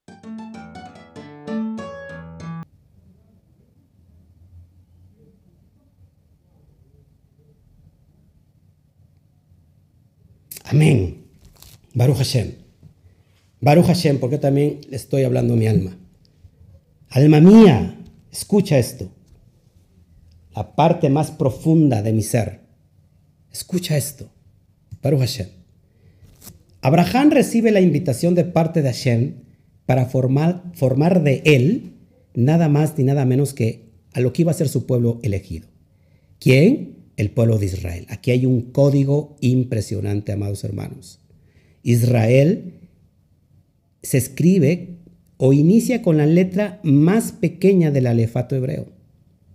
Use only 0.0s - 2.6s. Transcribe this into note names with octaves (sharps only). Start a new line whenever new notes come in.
G5
A3
A5
E2 G5
F#5
E2
E5
D3 E5
A3 D5
E2 C#5
E2
E3